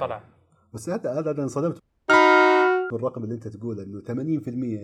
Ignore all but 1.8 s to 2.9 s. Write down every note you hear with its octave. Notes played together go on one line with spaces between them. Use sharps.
D#4 F#4 B5 F6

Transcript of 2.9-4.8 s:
بالرقم اللي أنت تقوله إنه 80%